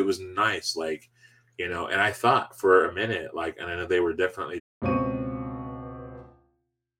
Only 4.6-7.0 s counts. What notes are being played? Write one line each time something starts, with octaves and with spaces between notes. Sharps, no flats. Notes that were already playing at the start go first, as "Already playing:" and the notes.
C#2 B2 C4 C#5 C#6 D#7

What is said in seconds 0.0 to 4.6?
It was nice. Like you know, and I thought for a minute, like, and I know they were definitely